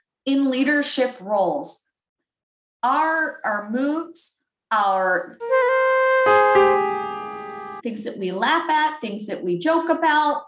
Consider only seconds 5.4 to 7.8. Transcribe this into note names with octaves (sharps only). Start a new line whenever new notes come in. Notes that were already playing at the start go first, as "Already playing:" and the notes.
Already playing: A#4
C5
B4
C5
G#4
G4